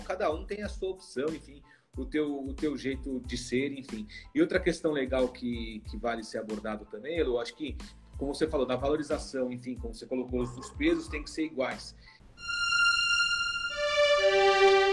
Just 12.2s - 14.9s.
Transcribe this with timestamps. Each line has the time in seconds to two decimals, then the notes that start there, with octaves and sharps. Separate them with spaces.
12.36 F6
13.69 D5
14.17 G4